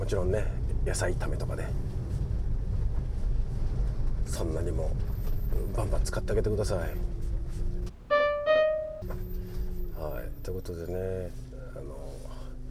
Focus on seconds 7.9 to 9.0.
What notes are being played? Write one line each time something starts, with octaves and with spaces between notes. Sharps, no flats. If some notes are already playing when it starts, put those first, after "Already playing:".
D5
D#5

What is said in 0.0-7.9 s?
もちろんね野菜炒めとかね。そんなにもバンバン使ってあげてください。